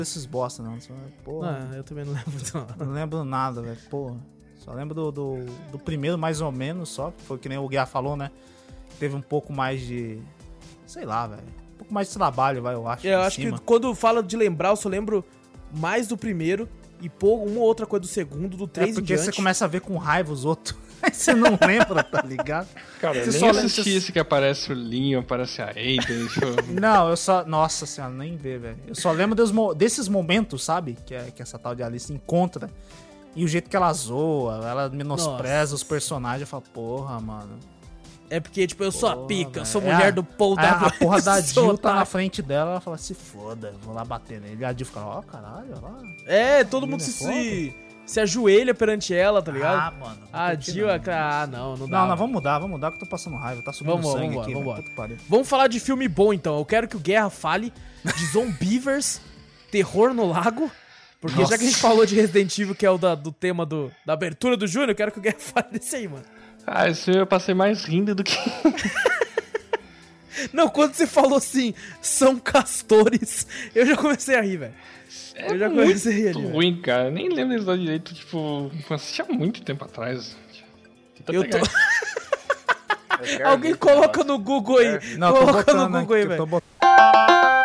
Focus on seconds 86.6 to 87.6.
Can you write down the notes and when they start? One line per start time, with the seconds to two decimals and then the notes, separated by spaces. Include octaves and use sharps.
86.82 F4 G5
86.98 A3
87.14 A3
87.28 F4 G5
87.43 C4